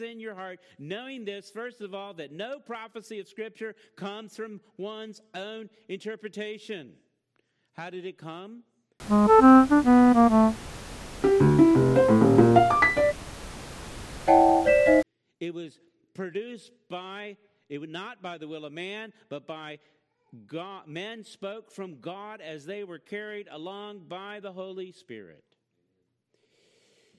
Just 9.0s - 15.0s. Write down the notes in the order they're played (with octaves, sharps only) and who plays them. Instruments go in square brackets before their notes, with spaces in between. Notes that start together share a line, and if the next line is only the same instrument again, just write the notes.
[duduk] G#3
A4
C4
D4
B3
A#3
A3
[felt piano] G4
D2
E4
F1
C5
A2
D#1
A#2
F5
D6
B6
D5
[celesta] E4 C#5 D#5 F#5 G5 A5
C5 D5 B6 E7
D#4 C5 D#5 E5 B6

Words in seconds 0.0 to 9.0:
in your heart, knowing this, first of all, that no prophecy of Scripture comes from one's own interpretation. How did it come?